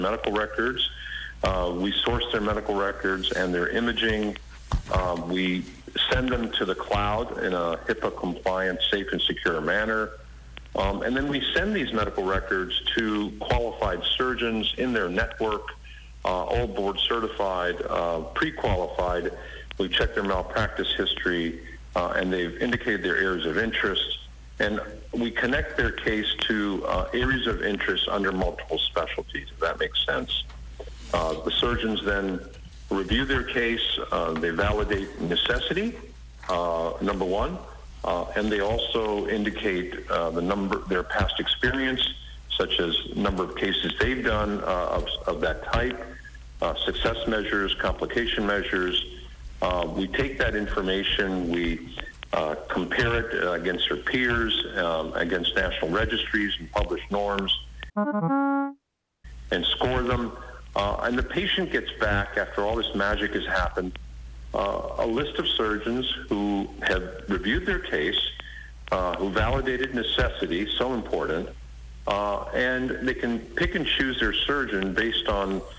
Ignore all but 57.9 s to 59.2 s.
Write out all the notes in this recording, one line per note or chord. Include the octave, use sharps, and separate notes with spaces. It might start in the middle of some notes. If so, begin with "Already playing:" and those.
G#3
D4
G#3
E3
C#4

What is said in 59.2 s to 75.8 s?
and score them. Uh, and the patient gets back after all this magic has happened uh, a list of surgeons who have reviewed their case, uh, who validated necessity, so important, uh, and they can pick and choose their surgeon based on